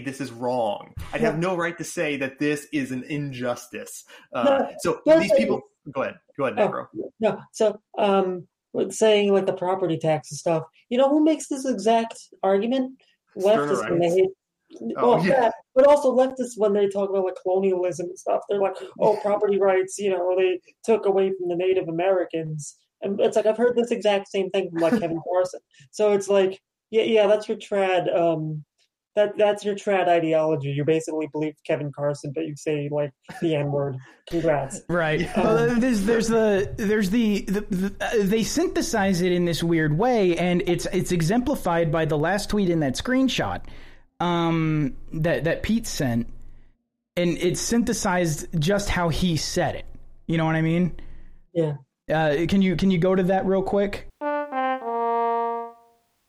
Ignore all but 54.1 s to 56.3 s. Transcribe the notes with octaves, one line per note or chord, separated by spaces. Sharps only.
D4
C4
A#3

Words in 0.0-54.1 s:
this is wrong. I'd have no right to say that this is an injustice. Uh, No, so no, these people. Go ahead. Go ahead, Oh. No, so um, saying like the property tax and stuff. You know who makes this exact argument? Leftists when they hate. Oh, well, yeah. yeah, but also leftists when they talk about like colonialism and stuff. They're like, "Oh, property rights," you know, they took away from the Native Americans, and it's like I've heard this exact same thing from like Kevin Carson. So it's like, yeah, yeah, that's your trad. Um, that that's your trad ideology. You basically believe Kevin Carson, but you say like the N word. Congrats. Right. Um, Well, there's there's the there's the, the, the uh, they synthesize it in this weird way, and it's it's exemplified by the last tweet in that screenshot um, that that Pete sent, and it's synthesized just how he said it. You know what I mean? Yeah. Uh, can you can you go to that real quick?